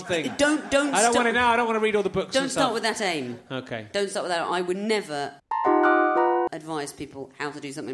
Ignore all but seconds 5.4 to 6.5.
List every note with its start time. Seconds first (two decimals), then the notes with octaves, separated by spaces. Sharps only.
5.51 A5 A#5 C6
5.64 D#4 F4 G4 D#5 F#5 C6
5.84 D#5 F#5 D6 D#6 F6 F#6
6.16 F4 B4 F#5 A#5 B5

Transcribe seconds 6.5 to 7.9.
advise people how to do something